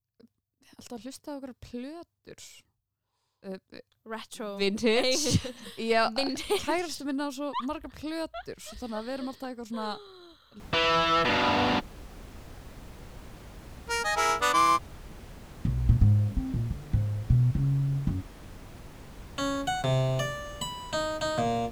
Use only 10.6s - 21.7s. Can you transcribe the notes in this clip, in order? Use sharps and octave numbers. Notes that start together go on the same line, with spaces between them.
E3
G2 B2
A#4
D#5 G#5
E4 G#4 A#4
B3 D4
E3 C6 D6
B1
A#2
G#2
C4
A#2
D3
G#2
B2
C#3
F#2
C#4
F#5
C3
D5
B5
D#4
D#4
A#2